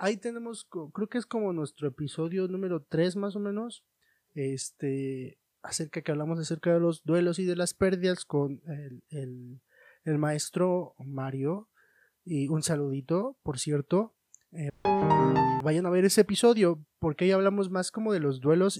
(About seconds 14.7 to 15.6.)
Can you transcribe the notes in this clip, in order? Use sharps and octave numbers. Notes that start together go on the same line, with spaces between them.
G3 G#5
D#3
A#5
C3
A5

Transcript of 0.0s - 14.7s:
ahí tenemos, creo que es como nuestro episodio número 3 más o menos, este, acerca que hablamos acerca de los duelos y de las pérdidas con el, el, el maestro Mario. Y un saludito, por cierto. Eh,